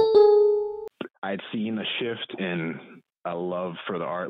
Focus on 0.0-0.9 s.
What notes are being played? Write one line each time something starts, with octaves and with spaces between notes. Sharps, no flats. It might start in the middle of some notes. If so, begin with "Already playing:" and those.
Already playing: A4
G#4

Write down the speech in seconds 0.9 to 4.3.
I had seen a shift in a love for the art.